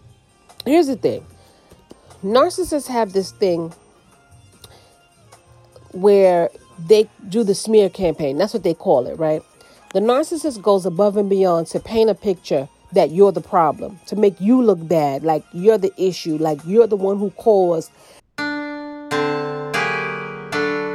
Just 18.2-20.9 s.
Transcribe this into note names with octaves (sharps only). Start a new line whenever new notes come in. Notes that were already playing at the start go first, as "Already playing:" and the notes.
D4
D3 C4 A5
F#3 A#3 G4 G#4 A#4 B4
F#3 D4 A4 B4